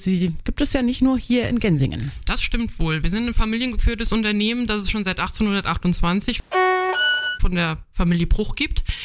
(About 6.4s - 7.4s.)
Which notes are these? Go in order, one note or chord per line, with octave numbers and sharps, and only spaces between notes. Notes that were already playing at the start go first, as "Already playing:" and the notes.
F#4
F#6